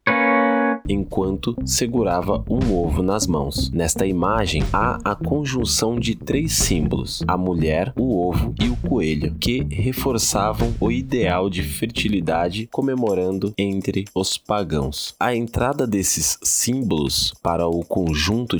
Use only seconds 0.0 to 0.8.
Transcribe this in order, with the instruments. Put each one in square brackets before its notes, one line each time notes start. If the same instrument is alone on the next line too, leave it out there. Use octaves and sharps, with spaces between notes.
[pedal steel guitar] A#3 C#4 B4 C#5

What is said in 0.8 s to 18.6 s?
enquanto segurava um ovo nas mãos. Nesta imagem há a conjunção de três símbolos: a mulher, o ovo e o coelho, que reforçavam o ideal de fertilidade comemorando entre os pagãos. A entrada desses símbolos para o conjunto